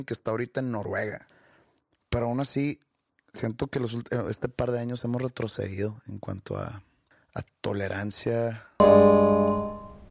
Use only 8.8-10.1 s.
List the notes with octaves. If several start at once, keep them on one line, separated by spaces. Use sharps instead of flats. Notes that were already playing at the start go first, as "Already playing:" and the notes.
Already playing: G2 G#3